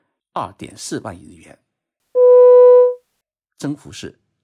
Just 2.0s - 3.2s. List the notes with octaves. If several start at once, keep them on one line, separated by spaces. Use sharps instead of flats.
B4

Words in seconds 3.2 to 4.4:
增幅是